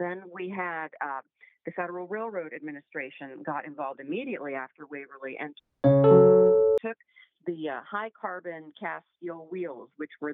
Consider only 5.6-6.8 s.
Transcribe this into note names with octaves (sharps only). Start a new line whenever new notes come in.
C#3 C#5
A4
F#3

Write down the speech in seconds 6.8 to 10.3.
took the uh, high carbon cast steel wheels, which were